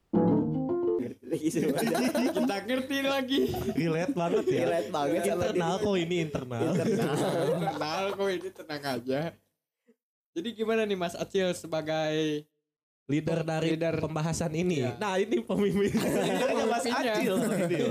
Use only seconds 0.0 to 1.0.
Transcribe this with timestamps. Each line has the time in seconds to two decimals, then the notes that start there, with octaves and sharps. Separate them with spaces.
0.13 A#1 A2 F#3 E4 B4 G#5
0.29 D3 A3 D#4
0.41 D#2
0.54 C4
0.69 F4
0.83 F4 A4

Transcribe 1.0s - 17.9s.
ngerti lagi semuanya. kita ngerti lagi relate banget ya Relate banget internal kok ini internal kenal kok ini tenang aja jadi gimana nih Mas Acil sebagai leader dari Leader. pembahasan ini Iya. nah ini pemimpin Ini Mas. Acil.